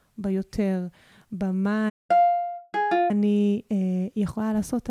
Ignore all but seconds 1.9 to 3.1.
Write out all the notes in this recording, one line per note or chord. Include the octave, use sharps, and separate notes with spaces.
F5
G#4
F4